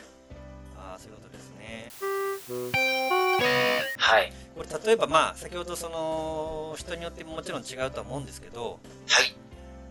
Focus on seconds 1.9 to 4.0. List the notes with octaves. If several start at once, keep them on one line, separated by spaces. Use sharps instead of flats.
G4
B2
C4 G5
F#4
B3 C#5 D#5